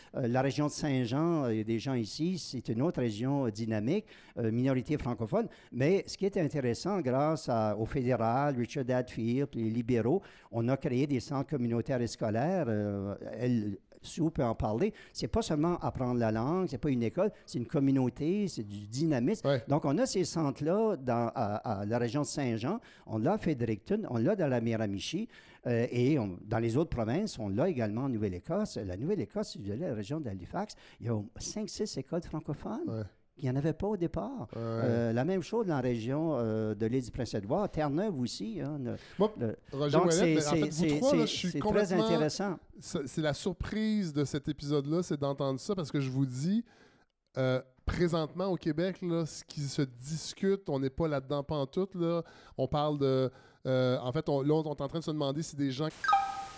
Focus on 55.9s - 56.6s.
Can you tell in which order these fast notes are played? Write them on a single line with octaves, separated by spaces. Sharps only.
G6 D#6 G5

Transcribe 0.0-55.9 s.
La région de Saint-Jean, il y a des gens ici, c'est une autre région dynamique, minorité francophone. Mais ce qui est intéressant, grâce à- au fédéral, Richard Hadfield, les libéraux, on a créé des centres communautaires et scolaires. Euh, elle, Sue peut en parler. C'est pas seulement apprendre la langue, c'est pas une école, c'est une communauté, c'est du dynamisme. Donc, on a ces centres-là dans, à, à la région de Saint-Jean, on l'a à Fredericton, on l'a dans la Miramichi, euh, et on- dans les autres provinces, on l'a également en Nouvelle-Écosse. La Nouvelle-Écosse, si vous allez à la région d'Halifax, il y a 5-6 écoles francophones. Il n'y en avait pas au départ. Euh, la même chose dans la région euh, de l'île du Prince-Édouard, Terre-Neuve aussi. hein, le- le- Roger Donc, Ouellet, c'est- en fait, très intéressant. C'est c'est la surprise de cet épisode-là, c'est d'entendre ça, parce que je vous dis, euh, présentement au Québec, là, ce qui se discute, on n'est pas là-dedans pantoute, là. On parle de... euh, en fait, on, là, on est en train de se demander si des gens